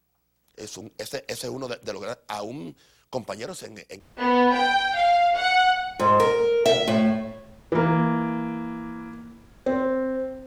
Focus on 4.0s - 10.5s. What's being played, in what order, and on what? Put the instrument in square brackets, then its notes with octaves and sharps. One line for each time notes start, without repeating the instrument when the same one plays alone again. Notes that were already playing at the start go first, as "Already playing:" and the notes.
[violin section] B3
G5
F5
F#5
[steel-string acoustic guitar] G#2
A#4
E5
A2
[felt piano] E3 A#3
C4